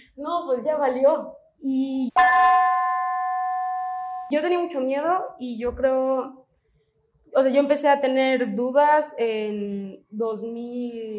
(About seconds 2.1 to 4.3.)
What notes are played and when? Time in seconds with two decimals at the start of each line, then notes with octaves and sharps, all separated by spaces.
2.16 F#5 C6 A6